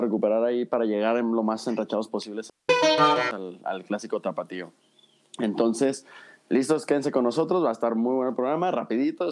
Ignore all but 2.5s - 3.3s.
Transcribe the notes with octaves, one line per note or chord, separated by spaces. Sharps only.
B4
D#4
D3
B2